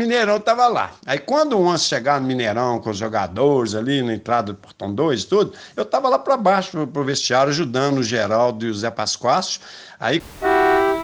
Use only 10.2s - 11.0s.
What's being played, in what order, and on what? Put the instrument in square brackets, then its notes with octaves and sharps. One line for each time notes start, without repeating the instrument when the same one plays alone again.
[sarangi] E4 [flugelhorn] F#4 [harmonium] G4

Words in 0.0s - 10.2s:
Mineirão, tava lá. Aí quando o Onça chegar no Mineirão com os jogadores ali na entrada do Portão 2 e tudo, eu tava lá para baixo pro, vestiário ajudando o Geraldo e o Zé Pascoácio. Aí